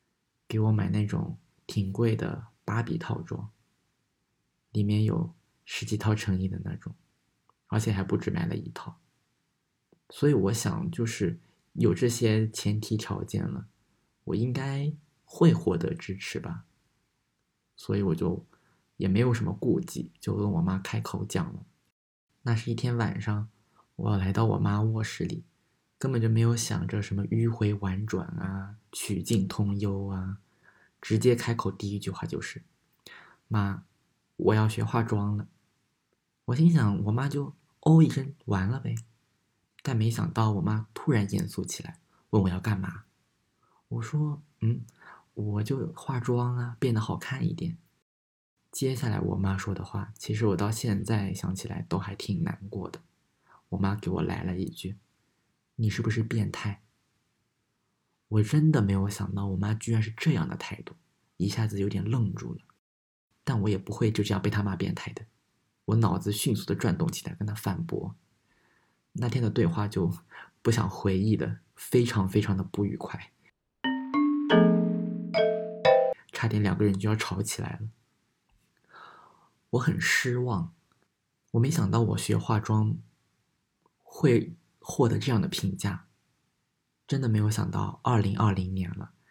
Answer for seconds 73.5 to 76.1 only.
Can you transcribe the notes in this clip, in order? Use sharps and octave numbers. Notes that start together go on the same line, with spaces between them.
C4
D4
F3 A3 B3 G#4 A4 A#5
A4 D#5 E5
B4 C5 D#5 E5 G5 B5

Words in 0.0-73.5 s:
给我买那种挺贵的芭比套装，里面有十几套成衣的那种，而且还不止买了一套。所以我想，就是有这些前提条件了，我应该会获得支持吧。所以我就也没有什么顾忌，就跟我妈开口讲了。那是一天晚上，我来到我妈卧室里，根本就没有想着什么迂回婉转啊、曲径通幽啊，直接开口第一句话就是：“妈，我要学化妆了。”我心想，我妈就哦一声，完了呗。但没想到，我妈突然严肃起来，问我要干嘛。我说：“嗯，我就化妆啊，变得好看一点。”接下来我妈说的话，其实我到现在想起来都还挺难过的。我妈给我来了一句：“你是不是变态？”我真的没有想到，我妈居然是这样的态度，一下子有点愣住了。但我也不会就这样被她骂变态的。我脑子迅速的转动起来，跟她反驳。那天的对话就不想回忆的，非常非常的不愉快，